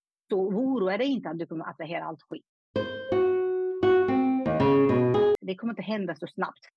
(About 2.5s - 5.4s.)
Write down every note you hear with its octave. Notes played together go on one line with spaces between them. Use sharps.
C5
F#4
F#4
C4
D#2
C#3
B2
G#4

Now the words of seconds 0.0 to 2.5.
så oroa dig inte att du kommer attrahera allt skit.